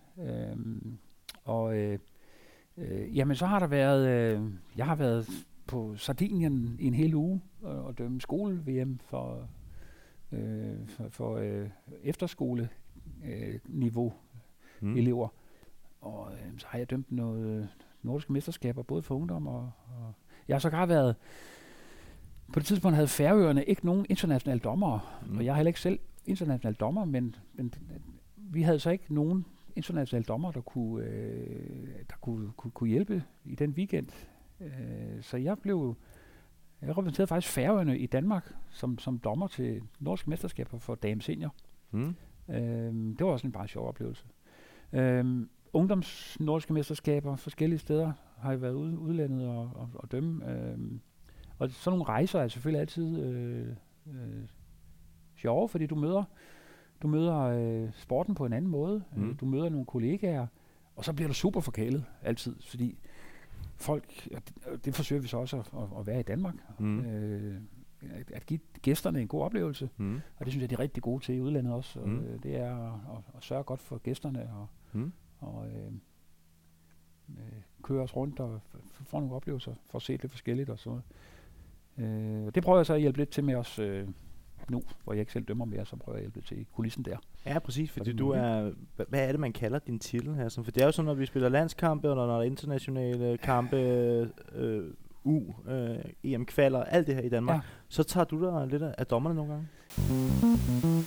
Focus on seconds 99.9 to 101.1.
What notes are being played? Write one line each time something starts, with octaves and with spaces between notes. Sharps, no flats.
F#1
C3
C2
A#3
B1
B2
E3